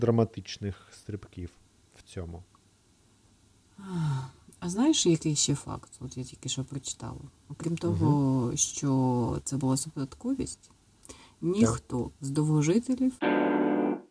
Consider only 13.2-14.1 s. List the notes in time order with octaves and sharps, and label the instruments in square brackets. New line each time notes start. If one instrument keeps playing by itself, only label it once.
[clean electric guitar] G#2 D3 F3 F#3 B3 D4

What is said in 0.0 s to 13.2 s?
драматичних стрибків в цьому. А знаєш, який ще факт? От я тільки що прочитала. Окрім того, що це була спадковість, ніхто з довгожителів